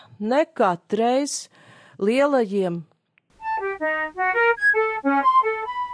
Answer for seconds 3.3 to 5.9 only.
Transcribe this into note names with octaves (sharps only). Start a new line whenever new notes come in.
A5
G4
D#4
F#4
A#4
G#6
A4
C#4
C6
A4
B5